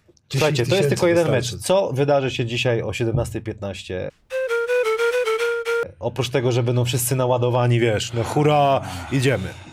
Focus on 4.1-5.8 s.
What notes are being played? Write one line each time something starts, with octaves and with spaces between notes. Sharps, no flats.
C5
A#4
B4
A4
A#4
B4
A4
A#4
A#4